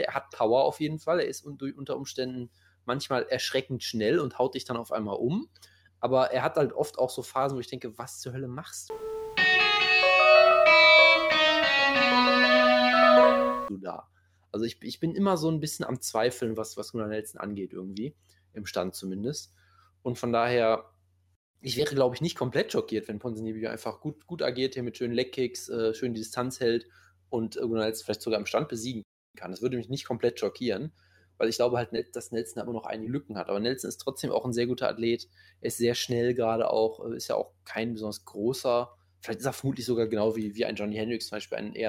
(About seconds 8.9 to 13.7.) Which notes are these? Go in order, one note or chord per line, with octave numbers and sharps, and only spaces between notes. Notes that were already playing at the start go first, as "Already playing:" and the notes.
Already playing: A4
F#4
G#4
F#4
C#5
D#5
E5
E5
D#5
E4 D#5
D#5
C#5
D#5
D#4 D#5
E5
C#4
C#5
B3 C#5
B4
C#5
D#5
D#5
E5
D#5
B4
C#5